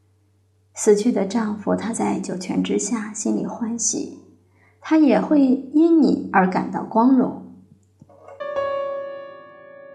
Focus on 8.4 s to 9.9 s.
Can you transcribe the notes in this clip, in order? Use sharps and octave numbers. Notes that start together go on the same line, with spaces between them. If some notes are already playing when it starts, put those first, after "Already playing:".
Already playing: C#5 D5
C#5